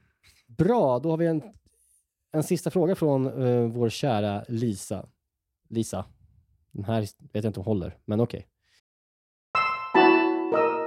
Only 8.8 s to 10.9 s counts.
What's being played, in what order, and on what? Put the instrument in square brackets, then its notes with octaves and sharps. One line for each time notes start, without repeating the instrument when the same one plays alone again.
[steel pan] C6 E6
E4 F#4 A5 B5
A#4 D#5 E6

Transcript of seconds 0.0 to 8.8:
Bra, då har vi en, en sista fråga från eh, vår kära Lisa. Lisa, den här vet jag inte om håller, men okej.